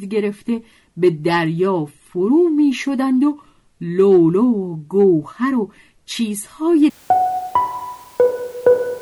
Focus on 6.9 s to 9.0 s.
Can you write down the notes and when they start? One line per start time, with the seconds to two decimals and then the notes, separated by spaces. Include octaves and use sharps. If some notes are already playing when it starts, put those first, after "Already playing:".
7.10 F#5
7.55 B5
8.20 B4
8.66 B4